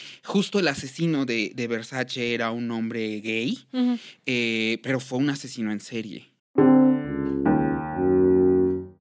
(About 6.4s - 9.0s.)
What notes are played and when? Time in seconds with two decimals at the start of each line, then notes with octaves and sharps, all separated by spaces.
6.58 D3 C4
7.06 C#2
7.46 D#2
7.95 F#2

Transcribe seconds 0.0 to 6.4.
Justo el asesino de, de Versace era un hombre gay, eh, pero fue un asesino en serie.